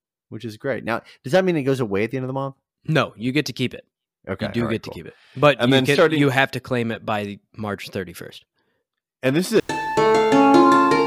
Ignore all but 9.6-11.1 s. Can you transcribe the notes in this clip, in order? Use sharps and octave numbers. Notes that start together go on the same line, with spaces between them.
A5
A3
F5
C#4
F4
A5
A#4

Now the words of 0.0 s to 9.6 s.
which is great. Now, does that mean it goes away at the end of the month? no, you get to keep it. Okay, you do right, get to cool. keep it, but And you then can, starting- you have to claim it by March thirty first. And this is